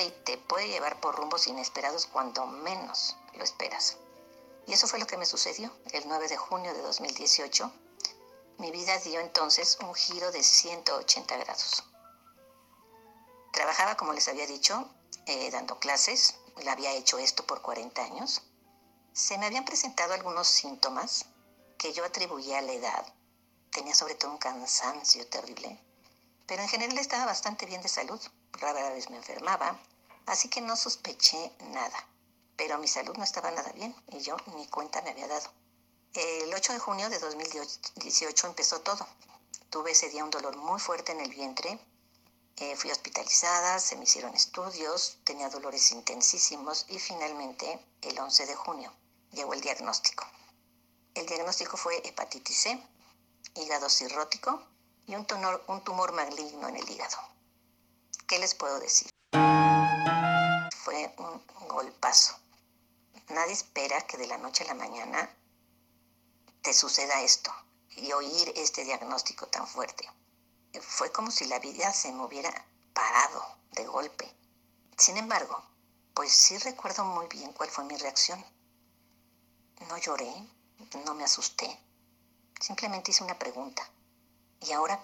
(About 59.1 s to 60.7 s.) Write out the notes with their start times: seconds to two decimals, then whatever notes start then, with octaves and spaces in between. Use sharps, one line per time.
59.33 G2 D#3 G#5
60.06 E3
60.22 F5